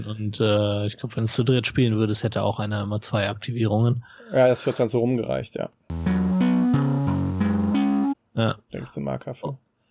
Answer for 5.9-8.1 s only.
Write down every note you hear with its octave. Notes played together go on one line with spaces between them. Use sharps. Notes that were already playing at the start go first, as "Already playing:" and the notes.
Already playing: E2
F#3
B3
C#3
F#2
G#3
C#4